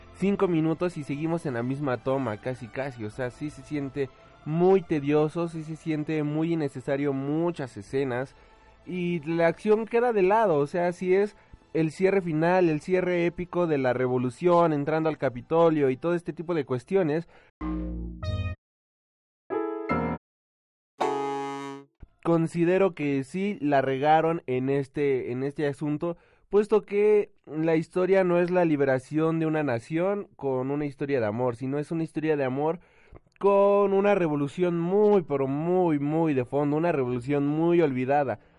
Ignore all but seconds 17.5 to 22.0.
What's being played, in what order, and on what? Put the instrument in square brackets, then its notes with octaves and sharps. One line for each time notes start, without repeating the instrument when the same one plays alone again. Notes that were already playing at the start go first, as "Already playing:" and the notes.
[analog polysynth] A#1 [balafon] F3 D#4
[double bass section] G#1 [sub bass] F2 [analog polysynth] D#5
[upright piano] E4 G#4 A4
E1 A#3 C4 E6 C7
[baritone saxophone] C#3 [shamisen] E4 F#4 A4 [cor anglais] G#4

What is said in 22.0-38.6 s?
considero que sí la regaron en este en este asunto, puesto que la historia no es la liberación de una nación con una historia de amor, sino es una historia de amor con una revolución muy, pero muy, muy de fondo, una revolución muy olvidada.